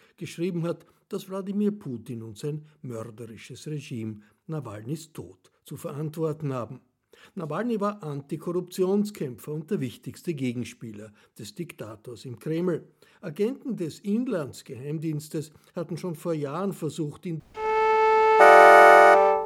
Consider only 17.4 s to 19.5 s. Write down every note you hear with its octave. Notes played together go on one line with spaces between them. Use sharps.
A4
G3 F4 D#5 F#5